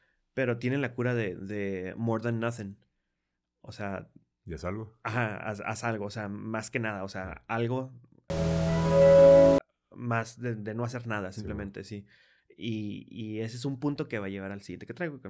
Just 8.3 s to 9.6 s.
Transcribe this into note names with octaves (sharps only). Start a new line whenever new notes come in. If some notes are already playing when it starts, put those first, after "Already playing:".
Already playing: E1 E2 E3 G#3 G#4 C#5 E5
B4 E5
G#4 C#5
B4 E5
C#4 F#4
E4